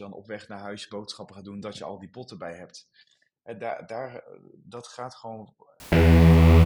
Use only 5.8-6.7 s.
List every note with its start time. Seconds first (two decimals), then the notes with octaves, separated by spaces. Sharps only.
5.92 E2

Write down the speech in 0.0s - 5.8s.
dan op weg naar huis boodschappen gaat doen, dat je al die potten bij hebt. Uh, daar, daar, dat gaat gewoon